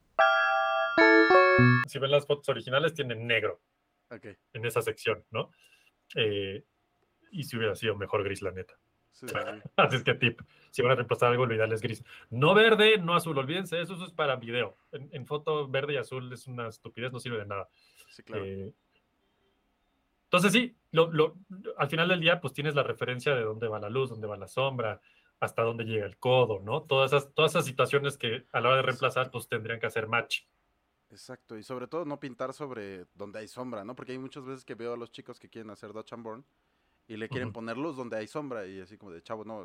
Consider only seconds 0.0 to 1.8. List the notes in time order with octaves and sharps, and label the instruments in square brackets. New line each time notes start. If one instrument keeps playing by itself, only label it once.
[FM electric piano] E5 G5 G#6 [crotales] D6 F6
[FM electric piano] E4 A4 [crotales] G#6 A6 C#7
[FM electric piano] F#4 C#5 [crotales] C#6
[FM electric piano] B2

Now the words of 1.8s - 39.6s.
Si ven las fotos originales, tienen negro en esa sección, ¿no? Eh, y si hubiera sido mejor gris, la neta. Así es que tip, si van a reemplazar algo, lo ideal es gris. No verde, no azul, olvídense, eso, eso es para video. En, foto verde y azul es una estupidez, no sirve de nada. Sí, claro. Eh, entonces sí, lo, al final del día pues tienes la referencia de dónde va la luz, dónde va la sombra, hasta dónde llega el codo, ¿no? Todas esas, todas esas situaciones que a la hora de reemplazar pues tendrían que hacer match. Exacto, y sobre todo no pintar sobre donde hay sombra, ¿no? Porque hay muchas veces que veo a los chicos que quieren hacer Dodge and Burn y le quieren poner luz donde hay sombra y así como de chavo, no, o